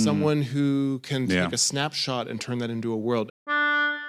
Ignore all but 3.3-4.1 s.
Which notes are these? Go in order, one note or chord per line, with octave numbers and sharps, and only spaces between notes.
D4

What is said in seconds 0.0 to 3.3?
someone who can take a snapshot and turn that into a world.